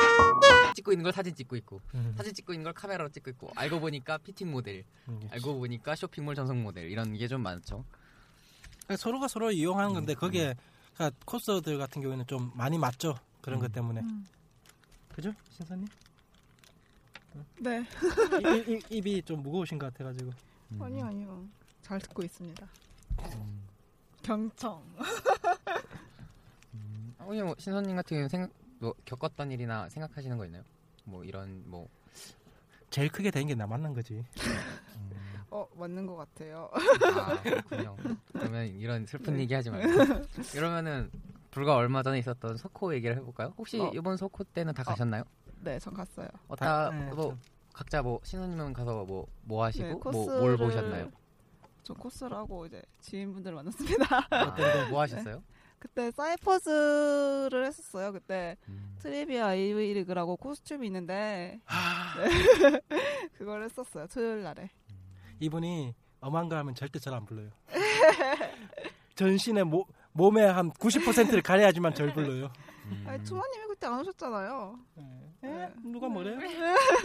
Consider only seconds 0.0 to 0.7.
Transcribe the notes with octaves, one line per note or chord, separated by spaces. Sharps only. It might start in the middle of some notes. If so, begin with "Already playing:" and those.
Already playing: A#4 D6
C#6
C#5
B4 B5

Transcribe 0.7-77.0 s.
찍고 있는 걸 사진 찍고 있고 음. 사진 찍고 있는 걸 카메라로 찍고 있고 알고 보니까 피팅 모델 음. 알고 보니까 쇼핑몰 전송 모델 이런 게좀 많죠. 그러니까 서로가 서로 이용하는 건데 거기에 그러니까 코스들 같은 경우에는 좀 많이 맞죠 그런 것 때문에 음. 그죠 신사님 네. 입, 입, 입이좀 무거우신 것 같아가지고 음. 아니요, 아니요. 잘 듣고 있습니다. 경청. 어, 그냥 뭐 신선님 같은 경우는 생각, 뭐 겪었던 일이나 생각하시는 거 있나요? 뭐 이런 뭐 제일 크게 된 게나 만난 거지 어, 맞는 것 같아요. 아, 그렇군요. 그러면 이런 슬픈 얘기 하지 말고. 이러면은 불과 얼마 전에 있었던 소코 얘기를 해볼까요? 혹시 어. 이번 소코 때는 다 가셨나요? 네, 전 갔어요. 어, 다, 네, 뭐, 좀. 각자 뭐, 신우님은 가서 뭐, 뭐 하시고, 네, 뭐, 코스를 뭘 보셨나요? 전 코스를 하고 이제 지인분들 만났습니다. 아, 뭐 하셨어요? 그때 사이퍼즈를 했었어요. 그때 음. 트리비아 아이리그라고 코스튬이 있는데 아, 네. 그걸 했었어요. 토요일 날에. 이분이 엄한 거 하면 절대 절안 불러요 전신의 모, 몸의 한 90%를 가려야지만 절 불러요 음. 아니, 투마님이 그때 안 오셨잖아요. 에? 누가 뭐래요?